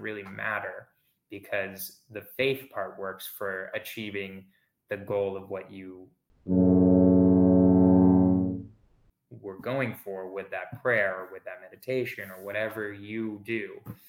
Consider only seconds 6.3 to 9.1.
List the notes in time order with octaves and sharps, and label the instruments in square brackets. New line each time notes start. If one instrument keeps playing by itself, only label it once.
[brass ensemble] F#2 A2